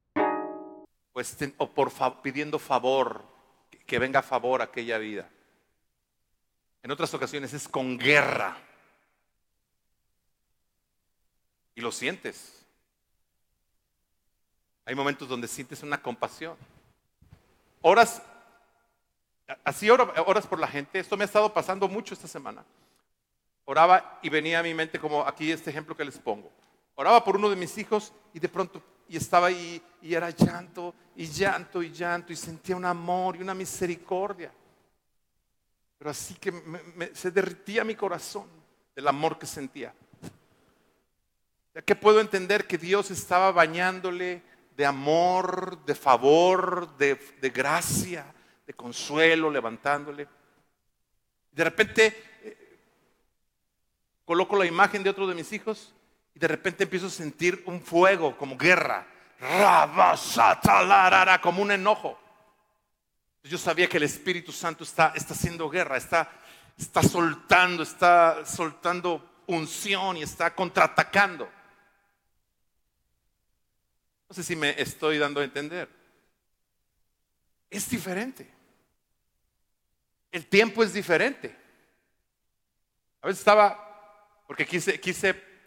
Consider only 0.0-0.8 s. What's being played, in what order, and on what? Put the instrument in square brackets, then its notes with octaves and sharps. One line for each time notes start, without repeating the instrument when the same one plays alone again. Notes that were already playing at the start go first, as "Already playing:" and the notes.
[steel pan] D4 D#4 F#4 G#4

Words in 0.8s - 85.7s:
o por pidiendo favor, que venga a favor aquella vida. En otras ocasiones es con guerra. Y lo sientes. Hay momentos donde sientes una compasión. Horas, así horas por la gente. Esto me ha estado pasando mucho esta semana. Oraba y venía a mi mente como aquí este ejemplo que les pongo. Oraba por uno de mis hijos y de pronto y estaba ahí y era llanto y llanto y llanto y sentía un amor y una misericordia. Pero así que se derritía mi corazón del amor que sentía. Ya que puedo entender que Dios estaba bañándole de amor, de favor, de, de gracia, de consuelo, levantándole. De repente eh, coloco la imagen de otro de mis hijos y de repente empiezo a sentir un fuego como guerra. Como un enojo. Yo sabía que el Espíritu Santo está, está haciendo guerra, está, está soltando, está soltando unción y está contraatacando. No sé si me estoy dando a entender. Es diferente. El tiempo es diferente. A veces estaba, porque quise, quise